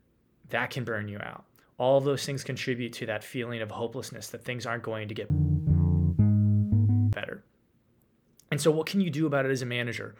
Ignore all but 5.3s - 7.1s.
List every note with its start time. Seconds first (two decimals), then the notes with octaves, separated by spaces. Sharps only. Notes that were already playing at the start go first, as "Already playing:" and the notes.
Already playing: F2 D3 D#3
5.67 F2 D3
6.19 G#2 G#3
6.72 G#2 A#3
6.89 B3